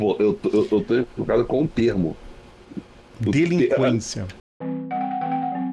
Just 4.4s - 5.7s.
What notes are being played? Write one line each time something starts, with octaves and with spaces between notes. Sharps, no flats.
E3 G3 C4
G3 C4 F#5
G5
F#5
E3 A3 C4 G5
G5
F#5
F#3 C4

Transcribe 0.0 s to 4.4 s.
eu tô, eu, eu tô com o termo. Delinquência.